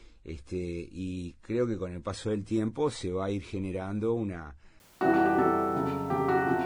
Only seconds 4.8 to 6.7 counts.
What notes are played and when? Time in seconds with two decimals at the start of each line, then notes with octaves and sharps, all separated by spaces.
5.01 F2 C3 E3 G3 F#4
5.14 F#4
5.25 G4
5.38 F2 C3 E3 G3 A4
5.75 F2 C#3 F#3
6.10 F2 C#3 F#3 G4
6.29 F#4
6.47 C3 F3